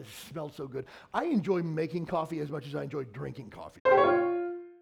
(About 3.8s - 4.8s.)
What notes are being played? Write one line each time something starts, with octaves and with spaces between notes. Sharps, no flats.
C5
G4
C#5
F4